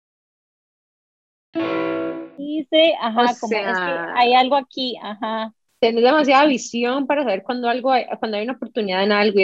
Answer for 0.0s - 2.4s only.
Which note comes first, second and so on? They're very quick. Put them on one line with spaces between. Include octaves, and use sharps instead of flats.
E4 C#5 B4